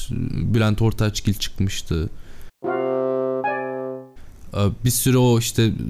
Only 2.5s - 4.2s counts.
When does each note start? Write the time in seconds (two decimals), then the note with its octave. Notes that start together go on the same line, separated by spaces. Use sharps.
2.64 C3 F4 F#4 F5
3.44 C3 D5 G#5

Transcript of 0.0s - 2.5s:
Bülent Ortaçgil çıkmıştı.